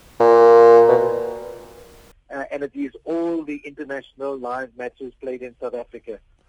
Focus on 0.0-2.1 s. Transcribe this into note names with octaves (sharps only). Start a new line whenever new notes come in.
A#2
B2